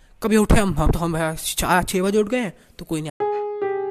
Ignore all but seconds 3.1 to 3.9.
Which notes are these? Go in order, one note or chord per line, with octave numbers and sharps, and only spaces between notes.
G#4
G4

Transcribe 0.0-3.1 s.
कभी उठे हम हम तो हम चार छः बजे उठ गए हैं तो कोई नहीं,